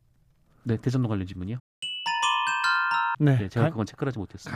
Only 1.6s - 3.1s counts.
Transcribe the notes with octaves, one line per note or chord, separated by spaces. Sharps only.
E7 F#7
A#5 B5 A6 D#7
B5 C6 D6 D#7 E7 G7
G6 E7
C6 F6 G6 A6
A#5 E6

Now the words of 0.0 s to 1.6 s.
네, 대장동 관련 질문이요?